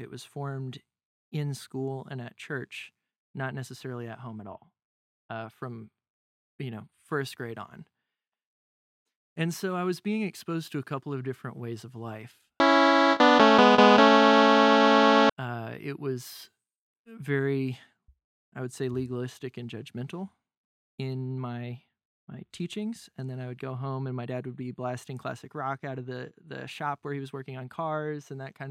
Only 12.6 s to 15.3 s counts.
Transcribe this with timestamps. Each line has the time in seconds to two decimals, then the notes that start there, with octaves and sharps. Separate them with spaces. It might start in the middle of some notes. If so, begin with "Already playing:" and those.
Already playing: C#4 E4
13.20 B3 D4
13.39 A3 C#4
13.59 G#3 B3
13.78 G#3 B3
13.98 A3 C#4